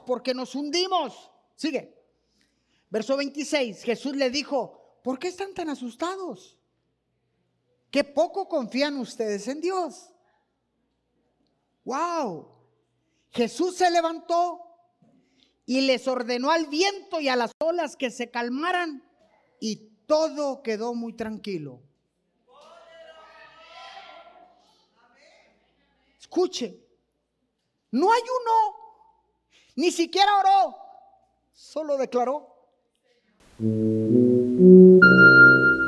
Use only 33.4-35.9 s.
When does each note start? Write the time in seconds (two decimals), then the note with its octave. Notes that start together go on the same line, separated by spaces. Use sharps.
33.61 A2
34.09 B2
34.59 F#3
35.02 C2 F6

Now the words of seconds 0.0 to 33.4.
porque nos hundimos. Sigue. Verso 26, Jesús le dijo, ¿por qué están tan asustados? Qué poco confían ustedes en Dios. Wow. Jesús se levantó y les ordenó al viento y a las olas que se calmaran y todo quedó muy tranquilo. Escuche, no ayunó, ni siquiera oró, solo declaró.